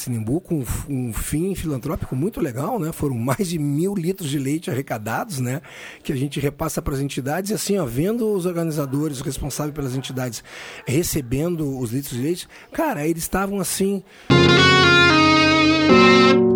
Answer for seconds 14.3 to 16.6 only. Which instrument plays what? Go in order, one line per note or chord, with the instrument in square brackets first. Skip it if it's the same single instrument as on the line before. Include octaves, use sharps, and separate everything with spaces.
[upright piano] F#1 F2 C#3 [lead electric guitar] F4
[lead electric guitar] F4
F#4
F4
D#4
[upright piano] A#2 F#3 [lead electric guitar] C4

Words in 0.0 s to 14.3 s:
Sinimbu, com um fim filantrópico muito legal, né? Foram mais de mil litros de leite arrecadados, né? Que a gente repassa para as entidades e assim, ó, vendo os organizadores, os responsáveis pelas entidades recebendo os litros de leite, cara, eles estavam assim